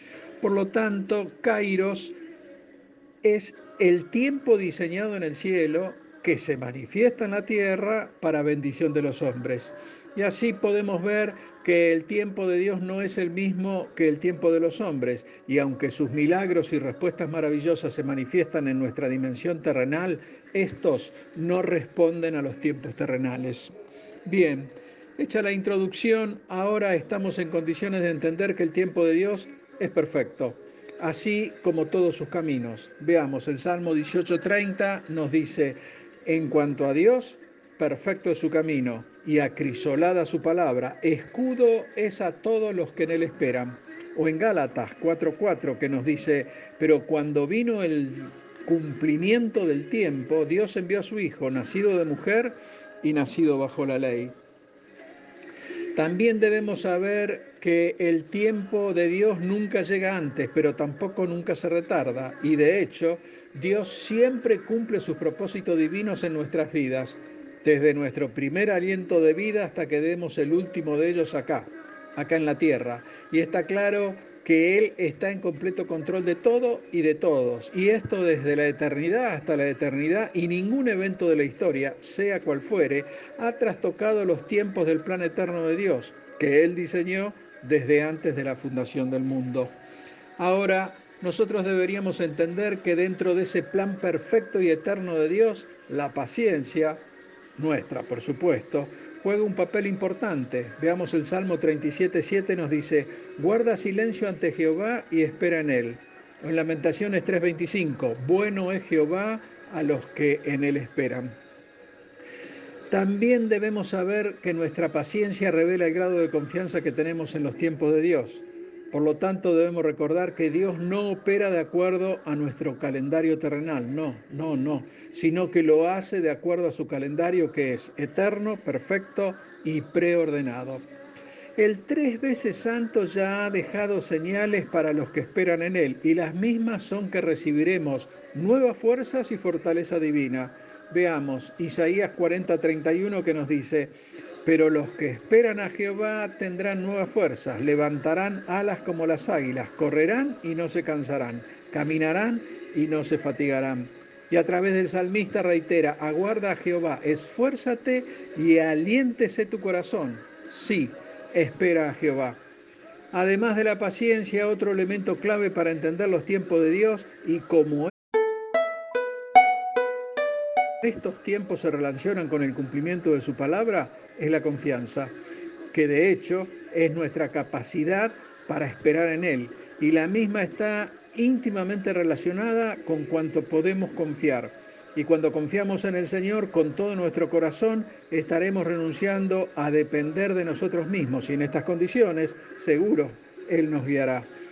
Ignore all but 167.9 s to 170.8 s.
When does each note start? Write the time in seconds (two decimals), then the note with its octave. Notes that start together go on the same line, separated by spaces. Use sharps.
168.14 A4
168.54 E5
168.95 B4
169.35 F#5
169.76 B4
170.17 D5
170.57 F#5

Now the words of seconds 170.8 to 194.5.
estos tiempos se relacionan con el cumplimiento de su palabra es la confianza, que de hecho es nuestra capacidad para esperar en Él. Y la misma está íntimamente relacionada con cuanto podemos confiar. Y cuando confiamos en el Señor con todo nuestro corazón, estaremos renunciando a depender de nosotros mismos. Y en estas condiciones, seguro, Él nos guiará.